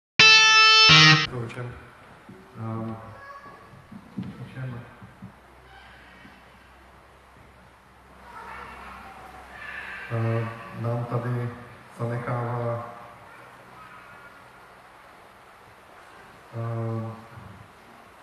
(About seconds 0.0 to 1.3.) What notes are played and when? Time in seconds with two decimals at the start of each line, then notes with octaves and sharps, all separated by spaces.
0.20 A4
0.89 D#3